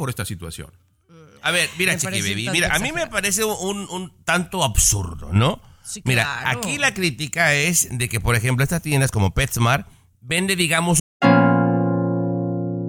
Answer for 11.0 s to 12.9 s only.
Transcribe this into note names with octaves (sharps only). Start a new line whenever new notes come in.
A#2 F3 B3 C#4 F5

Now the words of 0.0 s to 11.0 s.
por esta situación. A ver, mira, Chiqui Baby, mira, a mí me parece un, un tanto absurdo, ¿no? Sí, Mira, claro. aquí la crítica es de que, por ejemplo, estas tiendas como PetSmart vende, digamos,